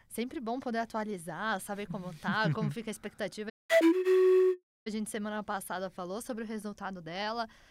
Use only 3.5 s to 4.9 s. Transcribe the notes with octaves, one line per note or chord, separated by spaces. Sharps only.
E5
E4
F#4
F#4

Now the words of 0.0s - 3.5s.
Sempre bom poder atualizar, saber como tá, como fica a expectativa.